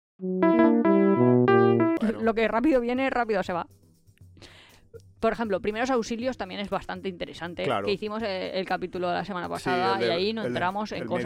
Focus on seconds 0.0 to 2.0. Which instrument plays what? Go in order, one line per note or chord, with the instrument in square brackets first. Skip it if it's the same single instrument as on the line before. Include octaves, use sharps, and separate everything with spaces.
[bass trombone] F#3
[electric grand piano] E4
[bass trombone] A#3
[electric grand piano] E4
D4
[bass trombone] G3 [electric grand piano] E4
[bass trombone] B2
[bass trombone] A#2 [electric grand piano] G4
[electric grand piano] E4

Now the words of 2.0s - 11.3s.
bueno. lo que rápido viene, rápido se va. Por ejemplo, primeros auxilios también es bastante interesante. Claro. Que hicimos eh, el capítulo de la semana pasada y ahí nos entramos en cosas